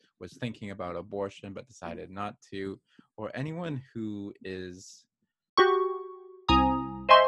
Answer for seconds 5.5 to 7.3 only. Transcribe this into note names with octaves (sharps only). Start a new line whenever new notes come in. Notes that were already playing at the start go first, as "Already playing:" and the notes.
F#4 G4 C#6
C2 G#5 A#5 D#6
C5 D#5 E5 G#5 C6 C#6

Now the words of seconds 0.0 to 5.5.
was thinking about abortion but decided not to or anyone who is